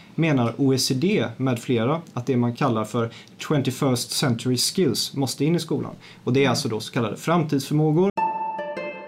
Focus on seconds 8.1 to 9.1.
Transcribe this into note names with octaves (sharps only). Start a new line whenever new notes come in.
A5
D5
C5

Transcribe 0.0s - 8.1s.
menar OECD med flera att det man kallar för 21st century skills måste in i skolan. Och det är alltså då så kallade framtidsförmågor.